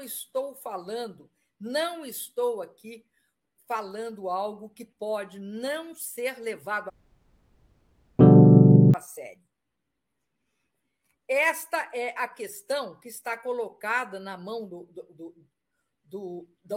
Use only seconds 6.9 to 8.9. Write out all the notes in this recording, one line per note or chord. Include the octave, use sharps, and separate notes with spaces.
B2 D3 F3 G3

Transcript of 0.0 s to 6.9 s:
estou falando, não estou aqui falando algo que pode não ser levado